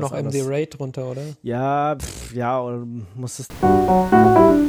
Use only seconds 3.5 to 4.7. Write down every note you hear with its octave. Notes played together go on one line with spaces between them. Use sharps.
G2 F#4
F#3
A2 F#4
F#4
G3 E4
D4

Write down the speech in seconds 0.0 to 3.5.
noch MD RAID drunter, oder? Ja, pff, ja, oder muss es